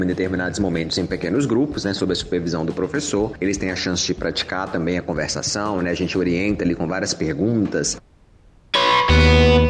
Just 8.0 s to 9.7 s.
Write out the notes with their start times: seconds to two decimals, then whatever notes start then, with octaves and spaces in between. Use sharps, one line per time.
8.75 B4 C#5
9.09 D#2 B3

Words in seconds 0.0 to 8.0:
em determinados momentos em pequenos grupos, né? Sob a supervisão do professor. Eles têm a chance de praticar também a conversação, né? A gente orienta ali com várias perguntas,